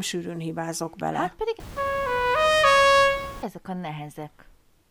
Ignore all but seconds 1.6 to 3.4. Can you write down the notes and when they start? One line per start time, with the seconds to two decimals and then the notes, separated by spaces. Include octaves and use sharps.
1.77 C#5
2.06 B4
2.35 D#5
2.64 C#5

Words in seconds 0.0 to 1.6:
sűrűn hibázok bele. Hát pedig